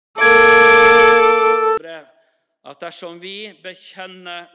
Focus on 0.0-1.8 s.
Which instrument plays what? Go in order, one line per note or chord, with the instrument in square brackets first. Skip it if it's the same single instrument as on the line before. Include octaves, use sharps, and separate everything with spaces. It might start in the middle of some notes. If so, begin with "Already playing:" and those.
[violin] A#3 [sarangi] A4 [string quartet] D6 [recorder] G#6